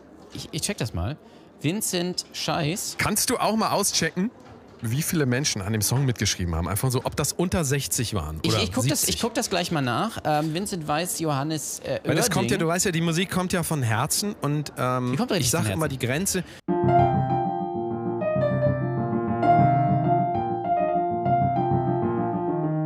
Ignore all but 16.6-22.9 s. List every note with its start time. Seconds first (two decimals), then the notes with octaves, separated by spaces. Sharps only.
16.68 F3
16.83 C3 F5
16.99 C3 G5
17.14 C3
17.30 F3 G5
17.45 F3
17.60 F3
17.75 A#2
17.90 A#2
18.05 F3
18.20 F3 D#5
18.36 C3
18.41 D5
18.51 C3
18.62 C3 D5
18.81 F3
18.97 A#2
19.12 A#2
19.27 A#2
19.43 D#3 F5
19.59 C3
19.74 D#3
19.89 C3
20.04 F3 F5
20.19 F3
20.35 A#2 G5
20.49 F3
20.64 F3 F5
20.77 F3 D#5
20.88 F5
20.95 F3
21.11 A#2
21.25 C3 F5
21.41 C3
21.56 F3 G5
21.71 C3
21.87 F3
22.02 A#2
22.17 F3
22.33 F3
22.48 D#3
22.63 D#3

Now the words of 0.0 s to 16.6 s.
ich, ich check das mal. Vincent Scheiß. Kannst du auch mal auschecken, wie viele Menschen an dem Song mitgeschrieben haben? Einfach so, ob das unter 60 waren Ich, oder ich guck das, 70. ich guck das gleich mal nach. Ähm, Vincent Weiß, Johannes äh, Weil das kommt ja, du weißt ja, die Musik kommt ja von Herzen und ähm, ich sage immer, die Grenze,